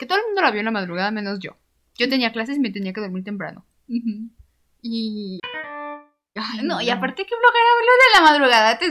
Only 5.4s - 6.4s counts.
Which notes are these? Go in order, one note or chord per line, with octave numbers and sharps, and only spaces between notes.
B4
D#4
D4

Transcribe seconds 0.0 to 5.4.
todo el mundo la vio en la madrugada menos yo. Yo tenía clases y me tenía que dormir temprano. Y.